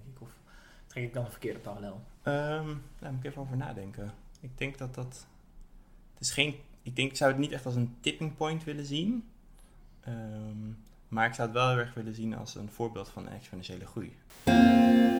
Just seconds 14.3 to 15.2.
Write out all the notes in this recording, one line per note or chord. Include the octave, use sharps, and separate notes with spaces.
A#3 C4 F4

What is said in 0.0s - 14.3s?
ik. Of trek ik dan een verkeerde parallel? Um, daar moet ik even over nadenken. Ik denk dat dat... Het is geen... Ik denk, ik zou het niet echt als een tipping point willen zien. Um, maar ik zou het wel heel erg willen zien als een voorbeeld van exponentiële groei.